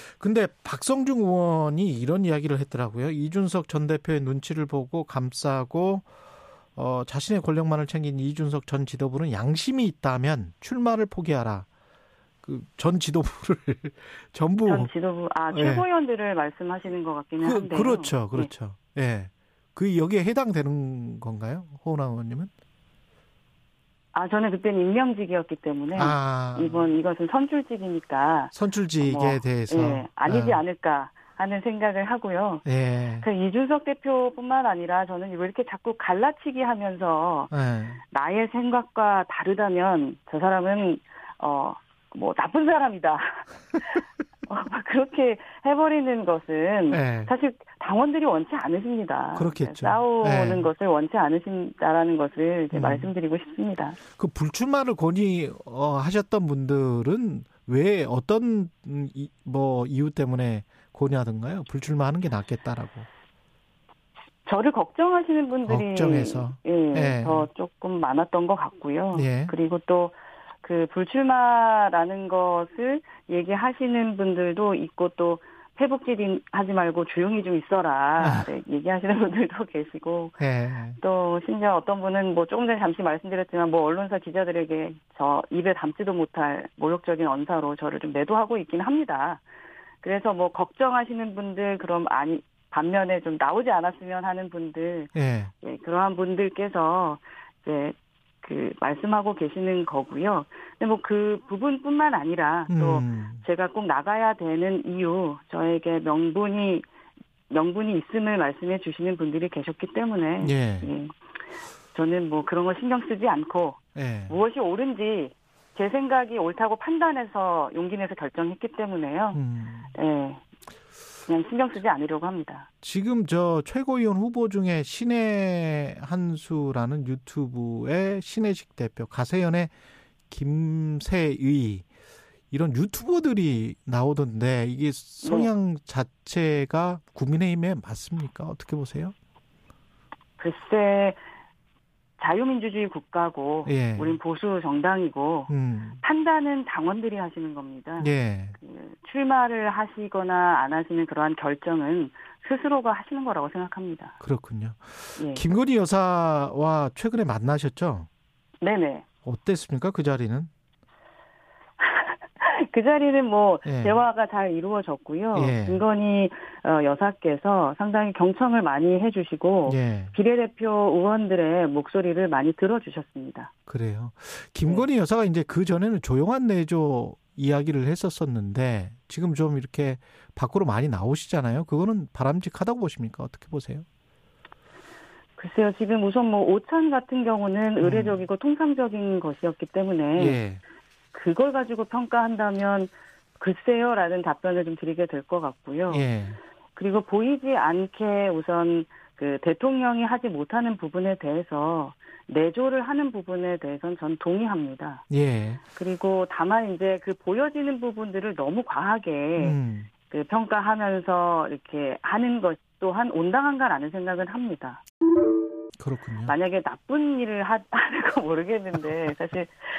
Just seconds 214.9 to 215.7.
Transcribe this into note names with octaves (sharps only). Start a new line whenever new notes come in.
E4
F4
D5
A4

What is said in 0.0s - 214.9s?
근데 박성중 의원이 이런 이야기를 했더라고요. 이준석 전 대표의 눈치를 보고 감싸고 어, 자신의 권력만을 챙긴 이준석 전 지도부는 양심이 있다면 출마를 포기하라. 그 전 지도부를 전부 전 지도부 아 예. 최고위원들을 말씀하시는 것 같기는 그, 한데요. 그렇죠, 네. 그렇죠. 예. 그 여기에 해당되는 건가요, 호은아 의원님은? 아 저는 그때는 임명직이었기 때문에 아 이번 이것은 선출직이니까 선출직에 뭐, 대해서 예, 아니지 아, 않을까 하는 생각을 하고요. 예. 그 이준석 대표뿐만 아니라 저는 왜 이렇게 자꾸 갈라치기 하면서 예. 나의 생각과 다르다면 저 사람은 어 뭐 나쁜 사람이다. 어, 막 그렇게 해버리는 것은 예. 사실 당원들이 원치 않으십니다. 그렇겠죠. 싸우는 네. 것을 원치 않으신다라는 것을 이제 음. 말씀드리고 싶습니다. 그 불출마를 건의하셨던 분들은 왜 어떤 뭐 이유 때문에 건의하던가요? 불출마하는 게 낫겠다라고. 저를 걱정하시는 분들이 걱정해서. 예, 예. 더 조금 많았던 것 같고요. 예. 그리고 또 그 불출마라는 것을 얘기하시는 분들도 있고 또 회복질 하지 말고 조용히 좀 있어라 아. 네, 얘기하시는 분들도 계시고 예. 또 심지어 어떤 분은 뭐 조금 전에 잠시 말씀드렸지만 뭐 언론사 기자들에게 저 입에 담지도 못할 모욕적인 언사로 저를 좀 매도하고 있긴 합니다. 그래서 뭐 걱정하시는 분들 그럼 아니 반면에 좀 나오지 않았으면 하는 분들 예. 예, 그러한 분들께서 이제 그 말씀하고 계시는 거고요. 근데 뭐 그 부분뿐만 아니라 또 음. 제가 꼭 나가야 되는 이유 저에게 명분이 명분이 있음을 말씀해 주시는 분들이 계셨기 때문에 예. 예, 저는 뭐 그런 거 신경 쓰지 않고 예. 무엇이 옳은지 제 생각이 옳다고 판단해서 용기 내서 결정했기 때문에요. 음. 예. 그냥 신경 쓰지 않으려고 합니다. 지금 저 최고위원 후보 중에 신의 한수라는 유튜브의 신혜식 대표, 가세연의 김세의 이런 유튜버들이 나오던데 이게 성향 자체가 국민의힘에 맞습니까? 어떻게 보세요? 글쎄 자유민주주의 국가고 예. 우린 보수 정당이고 음. 판단은 당원들이 하시는 겁니다. 예. 그 출마를 하시거나 안 하시는 그러한 결정은 스스로가 하시는 거라고 생각합니다. 그렇군요. 예. 김건희 여사와 최근에 만나셨죠? 네네. 어땠습니까? 그 자리는? 그 자리는 뭐 예. 대화가 잘 이루어졌고요. 예. 김건희 어, 여사께서 상당히 경청을 많이 해주시고 예. 비례대표 의원들의 목소리를 많이 들어주셨습니다. 그래요. 김건희 네. 여사가 이제 그 전에는 조용한 내조 이야기를 했었었는데 지금 좀 이렇게 밖으로 많이 나오시잖아요. 그거는 바람직하다고 보십니까? 어떻게 보세요? 글쎄요, 지금 우선 뭐 오찬 같은 경우는 음. 의례적이고 통상적인 것이었기 때문에 예. 그걸 가지고 평가한다면 글쎄요라는 답변을 좀 드리게 될 것 같고요. 예. 그리고 보이지 않게 우선 그 대통령이 하지 못하는 부분에 대해서 내조를 하는 부분에 대해서는 전 동의합니다. 예. 그리고 다만 이제 그 보여지는 부분들을 너무 과하게 음. 그 평가하면서 이렇게 하는 것 또한 온당한가라는 생각은 합니다.